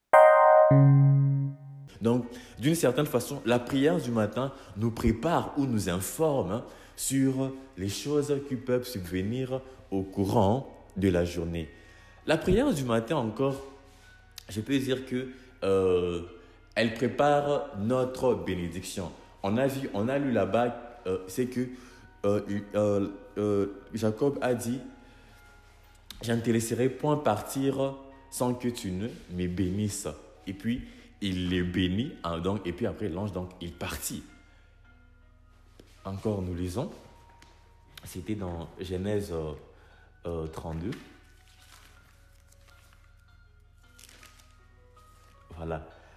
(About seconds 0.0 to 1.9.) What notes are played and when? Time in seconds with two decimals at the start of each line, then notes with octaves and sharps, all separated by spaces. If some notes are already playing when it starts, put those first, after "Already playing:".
0.13 C#5 D#5 F#5 G5 A#5 C6
0.71 C#3